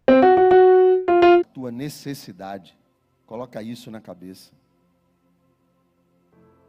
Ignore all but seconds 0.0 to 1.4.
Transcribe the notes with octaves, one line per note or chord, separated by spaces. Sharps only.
C4
F#4
F#4
F#4
F4
F4